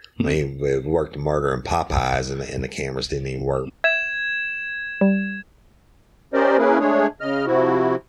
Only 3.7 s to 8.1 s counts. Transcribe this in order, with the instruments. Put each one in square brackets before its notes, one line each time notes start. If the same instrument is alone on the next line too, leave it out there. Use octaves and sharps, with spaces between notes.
[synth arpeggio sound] E5 [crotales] G#6 E7
[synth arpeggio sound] G3
[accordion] C#4 G4 A#4 C5 D5 D#5
A#3 C#4 E4 G#4 A#4 B4
G#3 A3 D4 G#4 C#5
C#3 D#5 F6
C3 F3 E4 F#4